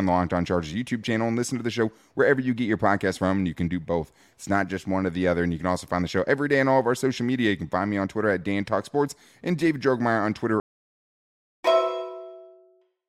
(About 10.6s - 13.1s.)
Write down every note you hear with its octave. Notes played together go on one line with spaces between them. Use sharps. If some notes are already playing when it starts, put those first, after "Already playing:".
F#4 B4 C5 E5